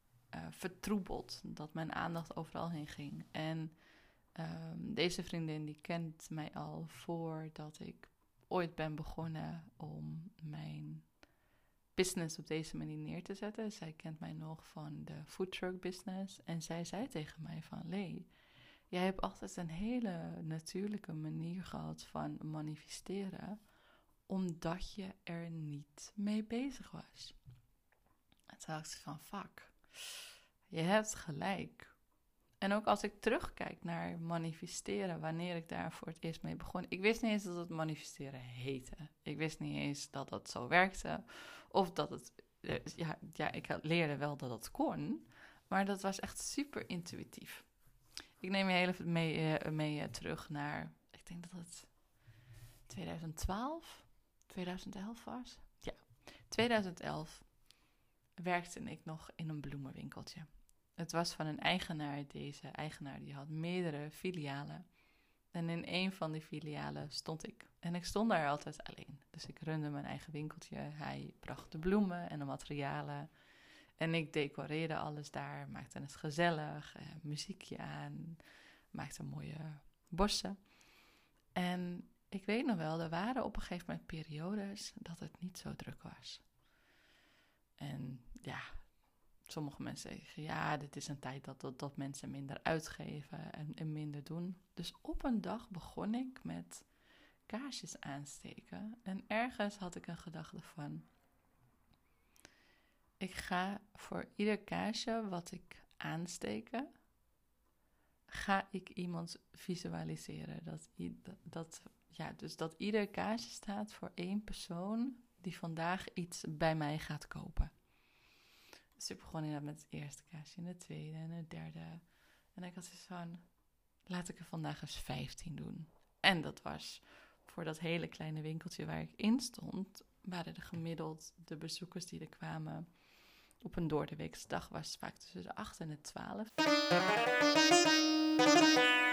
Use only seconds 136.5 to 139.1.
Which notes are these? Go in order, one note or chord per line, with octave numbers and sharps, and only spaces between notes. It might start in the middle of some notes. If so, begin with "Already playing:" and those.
D#4
D4
F3
F#3
G#3
A#3
B3
D4
D#4
F4
D#4
B3
D4
F4
D#4
B3